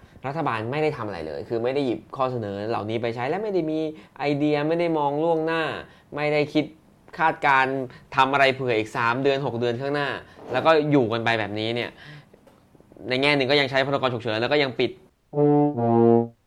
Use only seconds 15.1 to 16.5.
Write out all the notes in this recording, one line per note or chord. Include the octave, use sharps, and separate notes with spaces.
D3
A#2